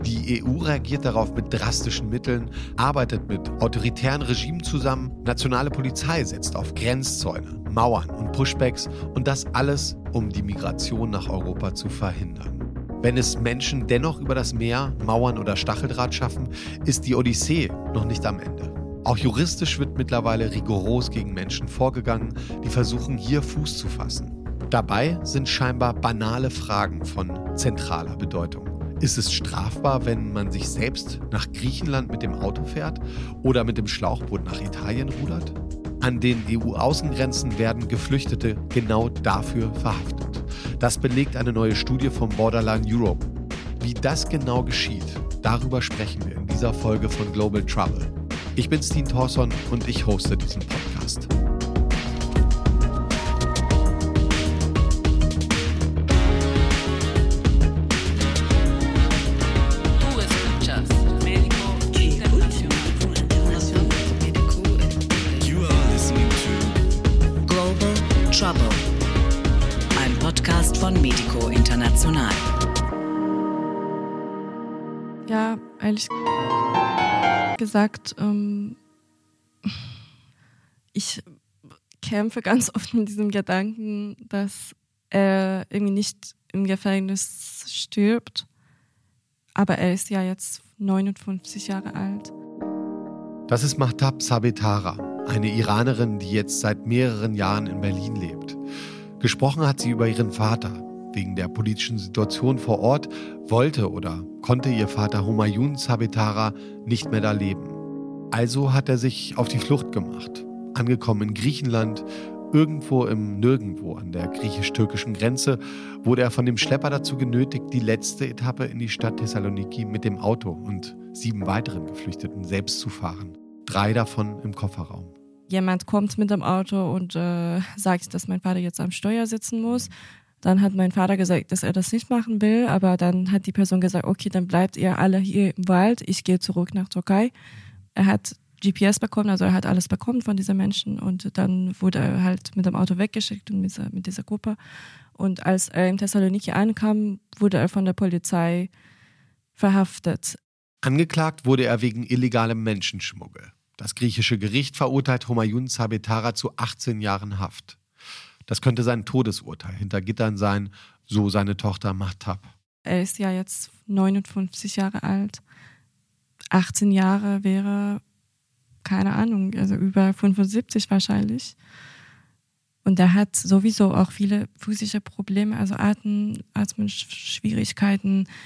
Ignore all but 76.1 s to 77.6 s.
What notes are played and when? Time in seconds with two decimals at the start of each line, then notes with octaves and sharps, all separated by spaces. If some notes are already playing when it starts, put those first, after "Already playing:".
Already playing: D#3 A#3 B5 C#6
76.26 A#5 C6
76.38 C3
76.50 A#5 C6
76.74 F#3 G5 A5
76.98 F#5 G#5
77.11 G#2
77.23 F5 G5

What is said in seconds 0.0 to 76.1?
Die EU reagiert darauf mit drastischen Mitteln, arbeitet mit autoritären Regimen zusammen, nationale Polizei setzt auf Grenzzäune, Mauern und Pushbacks und das alles, um die Migration nach Europa zu verhindern. Wenn es Menschen dennoch über das Meer, Mauern oder Stacheldraht schaffen, ist die Odyssee noch nicht am Ende. Auch juristisch wird mittlerweile rigoros gegen Menschen vorgegangen, die versuchen, hier Fuß zu fassen. Dabei sind scheinbar banale Fragen von zentraler Bedeutung. Ist es strafbar, wenn man sich selbst nach Griechenland mit dem Auto fährt oder mit dem Schlauchboot nach Italien rudert? An den EU-Außengrenzen werden Geflüchtete genau dafür verhaftet. Das belegt eine neue Studie vom Borderline Europe. Wie das genau geschieht, darüber sprechen wir in dieser Folge von Global Trouble. Ich bin Steen Thorson und ich hoste diesen Podcast. Ehrlich